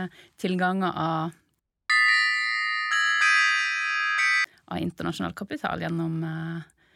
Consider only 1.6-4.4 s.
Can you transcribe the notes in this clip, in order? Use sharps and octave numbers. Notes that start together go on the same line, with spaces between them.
D#6 A6 B6 C7
A#6 D7
E6 G#6 A#6 F#7
D#6 G6 G#6 B6 D7 D#7
G6 G#6 B6 C#7 D7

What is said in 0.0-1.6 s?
tilganger av,